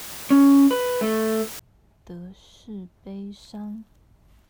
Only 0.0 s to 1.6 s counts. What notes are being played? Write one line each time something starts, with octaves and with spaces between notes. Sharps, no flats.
C#4
B4
A3